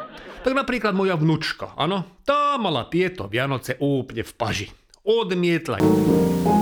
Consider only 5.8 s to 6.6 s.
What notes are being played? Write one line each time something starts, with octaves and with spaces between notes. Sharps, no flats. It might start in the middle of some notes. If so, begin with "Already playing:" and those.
Already playing: G#2 D#3 F#3 A3
F2 D3 G3 A#3
F3 G#3 G#5